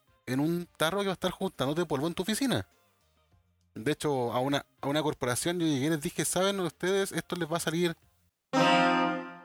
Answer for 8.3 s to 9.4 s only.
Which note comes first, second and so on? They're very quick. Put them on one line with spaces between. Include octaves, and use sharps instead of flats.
C4 D#4 F3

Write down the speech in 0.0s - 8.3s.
en un tarro que va a estar juntándote polvo en tu oficina. De hecho, a una, a una corporación yo llegué y les dije, ¿saben ustedes? Esto les va a salir